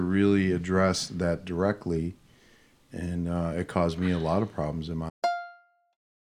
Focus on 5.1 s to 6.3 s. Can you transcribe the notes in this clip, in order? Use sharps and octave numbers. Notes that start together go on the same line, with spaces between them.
F5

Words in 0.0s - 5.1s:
really address that directly, and uh, it caused me a lot of problems in my